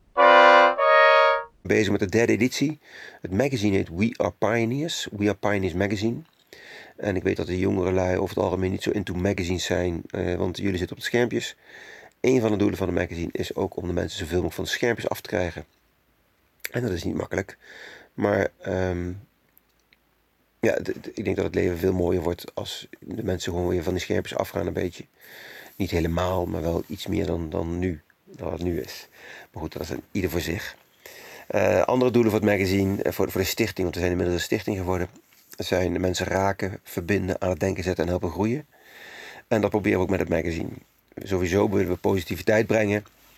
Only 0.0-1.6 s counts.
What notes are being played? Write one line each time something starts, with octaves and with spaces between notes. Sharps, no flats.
C4 F4 B4 D5
A#4 C#5 D#5